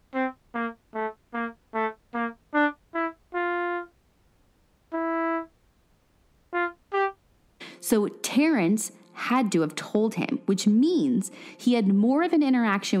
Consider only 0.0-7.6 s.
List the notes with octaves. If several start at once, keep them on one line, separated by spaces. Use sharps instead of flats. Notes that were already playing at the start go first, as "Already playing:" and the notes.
C4
A#3
A3
A#3
A3
A#3
D4
E4
F4
E4
F4
G4